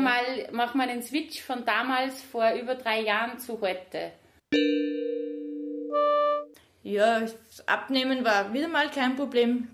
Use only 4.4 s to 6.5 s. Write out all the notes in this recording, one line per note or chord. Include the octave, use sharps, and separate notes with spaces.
D4 A#4 B4
D5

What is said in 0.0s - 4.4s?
mal machen wir den Switch von damals vor über drei Jahren zu heute.